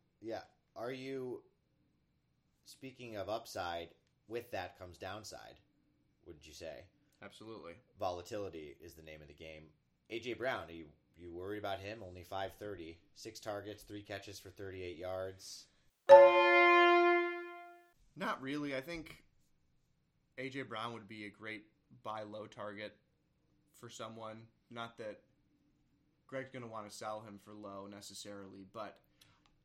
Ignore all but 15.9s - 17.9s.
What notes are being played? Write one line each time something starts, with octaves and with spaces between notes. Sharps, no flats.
F4 C#5 A5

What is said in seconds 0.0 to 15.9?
Yeah. Are you speaking of upside, with that comes downside, wouldn't you say? Absolutely. Volatility is the name of the game. AJ Brown, are you you worried about him? Only 530, six targets, three catches for 38 yards.